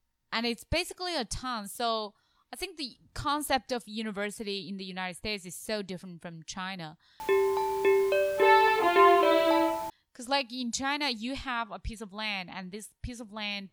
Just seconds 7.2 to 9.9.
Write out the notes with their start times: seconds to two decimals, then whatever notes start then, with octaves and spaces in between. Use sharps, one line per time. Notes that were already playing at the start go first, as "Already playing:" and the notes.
Already playing: A5
7.29 G4
7.57 A5
7.85 G4
8.12 D5
8.40 G4 A4
8.68 A5
8.82 F4
8.96 G4
9.23 E4 D5
9.51 A5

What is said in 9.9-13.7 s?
Because, like in China, you have a piece of land, and this piece of land